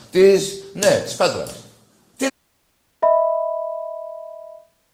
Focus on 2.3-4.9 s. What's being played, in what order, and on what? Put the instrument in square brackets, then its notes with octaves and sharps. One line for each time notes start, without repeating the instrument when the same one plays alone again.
[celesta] D#5 E5 B5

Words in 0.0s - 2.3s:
Της, ναι, της Πάτρας. Τι